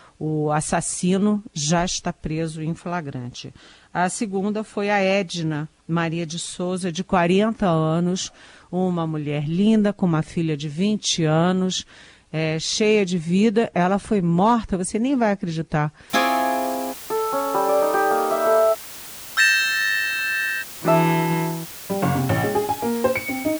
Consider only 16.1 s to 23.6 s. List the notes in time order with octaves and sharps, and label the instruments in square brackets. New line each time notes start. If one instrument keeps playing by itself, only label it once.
[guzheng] C4 E4 F4 G#4 C#5 D5
[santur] A4
C#4
G3
D5
D#4
G4
A#3
E5
A4
[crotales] E6 G6 A6 A#6 E7
[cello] E3 [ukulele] D4 G#4 E5 [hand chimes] F#4 A5
[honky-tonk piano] G3
F#1
C3
A1
G#3
G#4
G#5
A#3
C5
C#7
C4
D#4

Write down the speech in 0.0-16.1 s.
o assassino já está preso em flagrante. A segunda foi a Edna Maria de Souza, de 40 anos, uma mulher linda, com uma filha de 20 anos, é, cheia de vida. Ela foi morta, você nem vai acreditar,